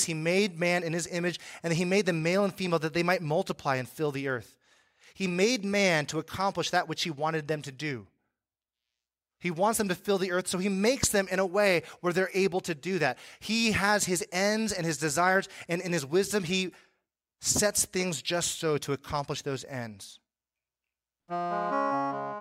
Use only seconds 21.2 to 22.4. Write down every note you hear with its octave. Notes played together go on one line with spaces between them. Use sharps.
F3
G#3
C#4
C#3
G#3